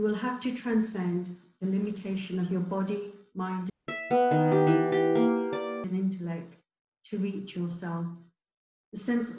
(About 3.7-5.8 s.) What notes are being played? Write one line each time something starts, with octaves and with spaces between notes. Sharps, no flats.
E5
B3
D#3
G4
E3
G4
A#3
D5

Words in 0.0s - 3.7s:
will have to transcend the limitation of your body, mind,